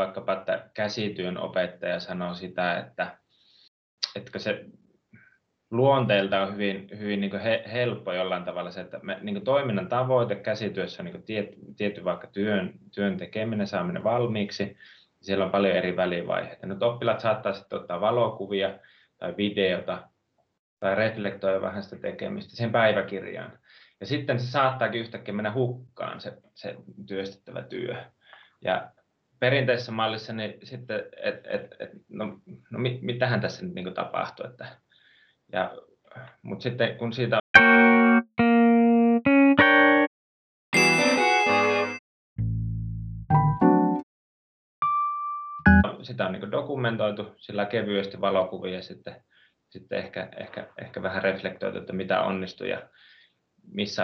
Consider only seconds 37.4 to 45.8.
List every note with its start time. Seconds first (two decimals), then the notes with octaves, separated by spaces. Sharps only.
37.55 A#3 F#4 A#4 C#5 G5
38.39 A#3
39.26 C#4
39.59 D4 A#4 C#5 G5
40.74 E3 G3 B3 F#4 G#4 C7 E7
40.98 B3 C4 D4 B4 D5
41.17 F4 F#4 G#4 B4 F#5
41.46 G#2 B3 D5 C#6 D6
42.38 A1
43.30 A1 D3 D#3 G5 B5
43.61 F3 F#3 A3 C4 D4 F#4
44.82 D6
45.66 E2 G3 G#5 F#6 G#6